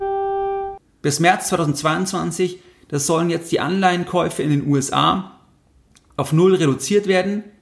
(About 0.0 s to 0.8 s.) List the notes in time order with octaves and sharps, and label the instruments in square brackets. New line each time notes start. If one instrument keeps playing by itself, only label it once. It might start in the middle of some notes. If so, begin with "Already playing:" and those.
[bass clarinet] G4